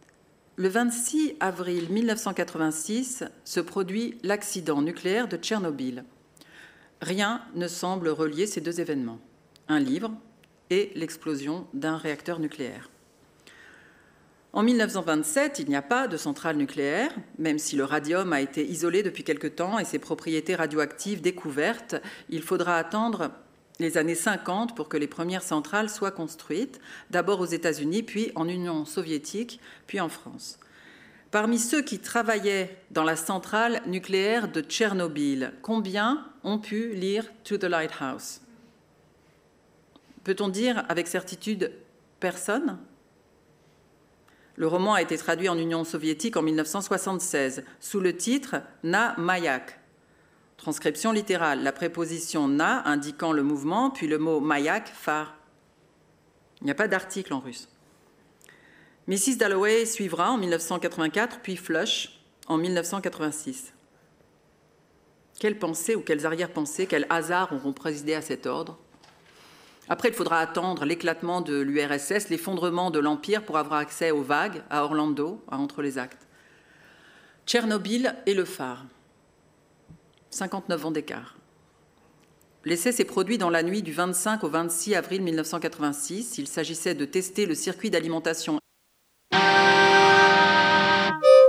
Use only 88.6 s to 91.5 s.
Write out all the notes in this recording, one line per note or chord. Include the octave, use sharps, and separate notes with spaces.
F3 G3 D#4 G4
C5 D5 D#6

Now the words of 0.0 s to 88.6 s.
Le 26 avril 1986 se produit l'accident nucléaire de Tchernobyl. Rien ne semble relier ces deux événements, un livre et l'explosion d'un réacteur nucléaire. En 1927, il n'y a pas de centrale nucléaire, même si le radium a été isolé depuis quelque temps et ses propriétés radioactives découvertes. Il faudra attendre les années 50 pour que les premières centrales soient construites, d'abord aux États-Unis, puis en Union soviétique, puis en France. Parmi ceux qui travaillaient dans la centrale nucléaire de Tchernobyl, combien ont pu lire To the Lighthouse? Peut-on dire avec certitude personne? Le roman a été traduit en Union soviétique en 1976 sous le titre Na Mayak, Transcription littérale, la préposition na indiquant le mouvement, puis le mot mayak, phare. Il n'y a pas d'article en russe. Mrs. Dalloway suivra en 1984, puis Flush en 1986. Quelles pensées ou quelles arrière-pensées, quels hasards auront présidé à cet ordre? Après, il faudra attendre l'éclatement de l'URSS, l'effondrement de l'Empire pour avoir accès aux vagues à Orlando, à Entre les Actes. Tchernobyl et le phare. 59 ans d'écart. L'essai s'est produit dans la nuit du 25 au 26 avril 1986. Il s'agissait de tester le circuit d'alimentation